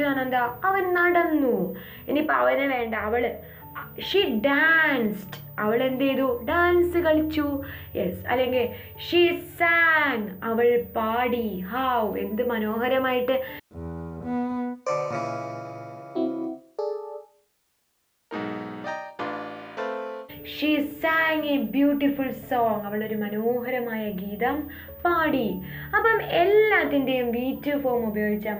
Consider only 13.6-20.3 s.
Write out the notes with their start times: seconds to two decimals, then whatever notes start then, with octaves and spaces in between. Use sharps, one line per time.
13.73 E2
14.25 B3
14.87 B2 D3 C5 D5
15.11 C#2 A#2 C#3 E3
16.15 C4 E4 F#4
16.79 G#4 A4 D5
18.31 B1 G#2 D#4 A#4
18.84 D5 D#5 G5 A#5
19.19 A1 D4 F4 B4 C6
19.77 A3 C4 B4 F5 A5